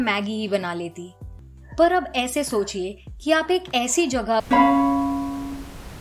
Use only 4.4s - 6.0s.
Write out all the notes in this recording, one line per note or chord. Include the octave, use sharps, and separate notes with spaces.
C#4 C#5 F5 B5